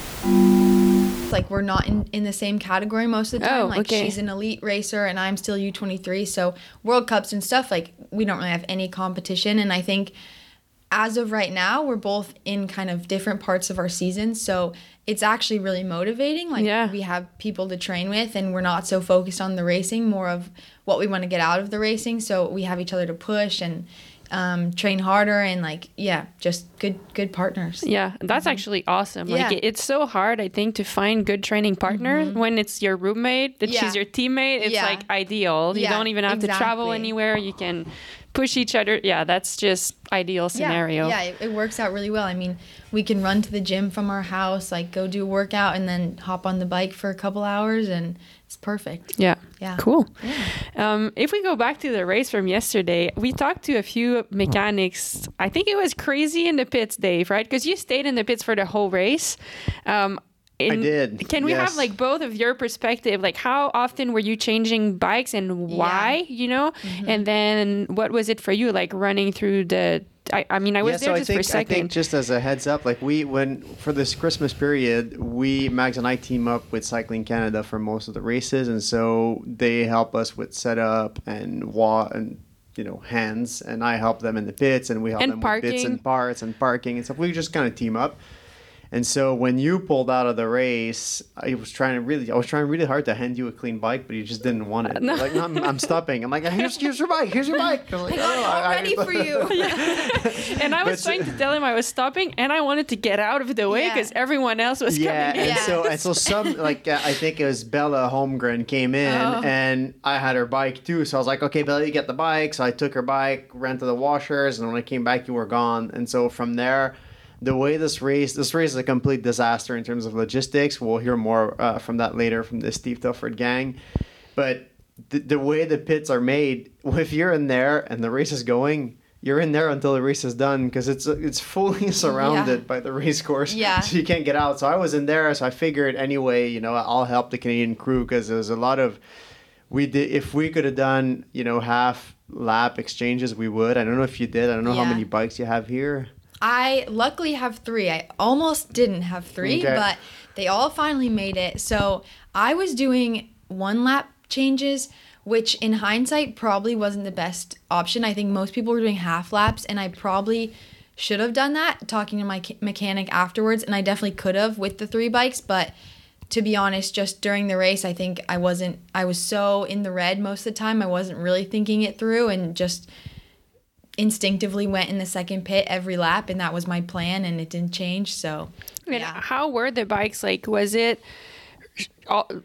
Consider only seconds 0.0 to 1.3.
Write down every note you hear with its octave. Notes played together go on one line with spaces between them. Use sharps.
G3 B3 F4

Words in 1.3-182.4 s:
Like we're not in, in the same category most of the time. Oh, like okay. she's an elite racer and I'm still U23. So World Cups and stuff like we don't really have any competition and I think as of right now we're both in kind of different parts of our season. So it's actually really motivating. Like Yeah. we have people to train with and we're not so focused on the racing, more of what we want to get out of the racing. So we have each other to push and um, train harder and like yeah, just good good partners. yeah that's actually awesome like Mm-hmm. Yeah. it, it's so hard i think to find good training partner when it's your roommate that Mm-hmm. Yeah. she's your teammate it's Yeah. like ideal you don't even have to travel anywhere you can push each other yeah that's just ideal scenario Yeah, yeah it, it works out really well. I mean, we can run to the gym from our house, like go do a workout, and then hop on the bike for a couple hours, and it's perfect. Yeah. Yeah. Cool. Um, if we go back to the race from yesterday, we talked to a few mechanics. I think it was crazy in the pits, Dave, right? Because you stayed in the pits for the whole race. Um, in- did, Can we have like both of your perspective? Like, how often were you changing bikes and why? You know, Mm-hmm. and then what was it for you? Like running through the. I, I mean, I was yeah, there so I just think, for a second. I think just as a heads up, like we when for this Christmas period, we Max and I team up with Cycling Canada for most of the races, and so they help us with setup and wa and you know hands, and I help them in the pits, and we help And them with bits and parts and parking and stuff. We just kind of team up. And so when you pulled out of the race, I was trying to really, I was trying really hard to hand you a clean bike, but you just didn't want it. No. Like, no, I'm, I'm stopping. I'm like, here's, here's your bike. Here's your bike. I was like, I got it "Oh, all I- I- ready for you. and I was But- trying to tell him I was stopping, and I wanted to get out of the way Yeah. because everyone else was yeah, coming in. and Yeah. so and so some like uh, I think it was Bella Holmgren came in Oh. and I had her bike too, so I was like, okay, Bella, you get the bike. So I took her bike, ran to the washers, and when I came back, you were gone. And so from there, the way this race, this race is a complete disaster in terms of logistics. We'll hear more uh, from that later from the Steve Tilford gang, but the, the way the pits are made, if you're in there and the race is going. You're in there until the race is done because it's it's fully surrounded by the race course. Yeah. So you can't get out. So I was in there. So I figured anyway, you know, I'll help the Canadian crew because there's a lot of we did if we could have done you know half lap exchanges, we would. I don't know if you did. I don't know how many bikes you have here. I luckily have three. I almost didn't have three, Okay. but they all finally made it. So I was doing one lap changes, which in hindsight probably wasn't the best option. I think most people were doing half laps, and I probably should have done that talking to my mechanic afterwards, and I definitely could have with the three bikes, but to be honest, just during the race, I think I wasn't, I was so in the red most of the time. I wasn't really thinking it through and just instinctively went in the second pit every lap and that was my plan and it didn't change so And Yeah. how were the bikes? Like, was it? all-